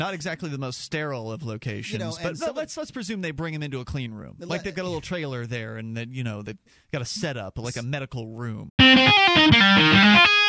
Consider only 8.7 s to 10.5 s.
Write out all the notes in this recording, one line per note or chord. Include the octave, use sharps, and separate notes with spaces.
C4
C4
G#4
G4
F4
D#4
A#3
G3
D#3
G3
G#3
F4
G#4